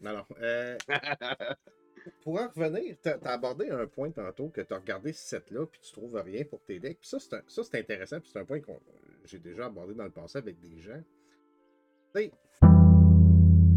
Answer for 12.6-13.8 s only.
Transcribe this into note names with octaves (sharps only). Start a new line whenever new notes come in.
F2 E3 G3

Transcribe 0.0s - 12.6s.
non, non. Euh, pour en revenir, tu as, abordé un point tantôt que tu as regardé ce set-là, puis tu trouves rien pour tes decks. Puis ça, c'est un- ça, c'est intéressant, puis c'est un point que j'ai déjà abordé dans le passé avec des gens. Tu sais,